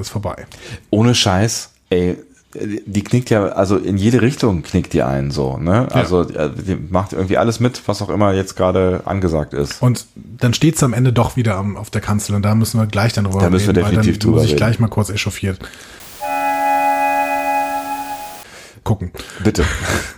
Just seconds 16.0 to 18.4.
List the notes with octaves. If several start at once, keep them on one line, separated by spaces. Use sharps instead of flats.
C#4 D5 E5 F#5 G#5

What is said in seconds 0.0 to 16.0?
ist vorbei. Ohne Scheiß, ey, die knickt ja, also in jede Richtung knickt die ein, so, ne? Also äh, die macht irgendwie alles mit, was auch immer jetzt gerade angesagt ist. Und dann steht es am Ende doch wieder am, auf der Kanzel und da müssen wir gleich dann drüber Da müssen wir weil definitiv dann muss drüber ich reden. gleich mal kurz echauffiert